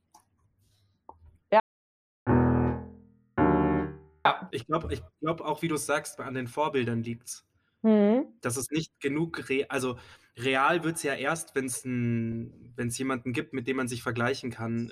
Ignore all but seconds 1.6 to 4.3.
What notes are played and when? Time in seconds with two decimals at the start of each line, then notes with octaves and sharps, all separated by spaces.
2.27 E1 E2 B2
3.38 D#2 D3 F#3